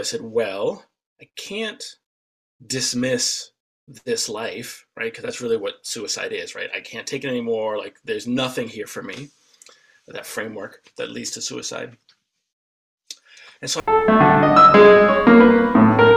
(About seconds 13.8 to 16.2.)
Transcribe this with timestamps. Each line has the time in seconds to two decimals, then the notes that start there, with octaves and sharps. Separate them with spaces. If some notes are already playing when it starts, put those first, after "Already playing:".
13.87 A4
14.08 A3
14.20 D3
14.43 D#5
14.56 E6
14.74 G#3
15.08 C#5
15.27 A#3
15.40 B4
15.75 A2
15.99 A#4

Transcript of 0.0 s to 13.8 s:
said, well, I can't dismiss this life, right? Because that's really what suicide is, right? I can't take it anymore. Like, there's nothing here for me. That framework that leads to suicide. And so